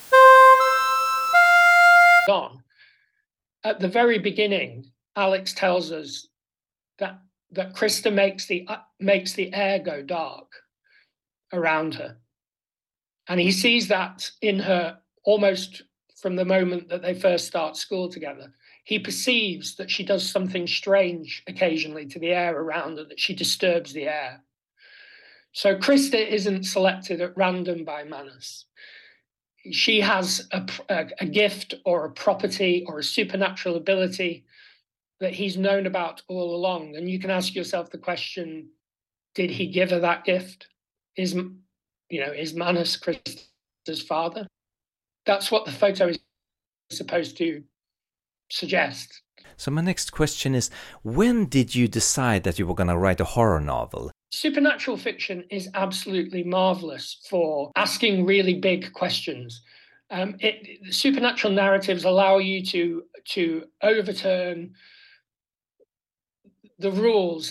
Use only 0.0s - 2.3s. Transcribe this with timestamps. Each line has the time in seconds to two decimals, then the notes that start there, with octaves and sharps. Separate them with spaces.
0.13 C5
0.60 E6
1.34 F5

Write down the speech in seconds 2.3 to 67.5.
on. At the very beginning, Alex tells us that that Krista makes the uh, makes the air go dark around her, and he sees that in her almost from the moment that they first start school together. He perceives that she does something strange occasionally to the air around her, that she disturbs the air. So Krista isn't selected at random by Manus. She has a, a, a gift or a property or a supernatural ability that he's known about all along. And you can ask yourself the question did he give her that gift? Is, you know, is Manus Krista's father? That's what the photo is supposed to suggest. So, my next question is when did you decide that you were going to write a horror novel? Supernatural fiction is absolutely marvelous for asking really big questions. Um, it, supernatural narratives allow you to to overturn the rules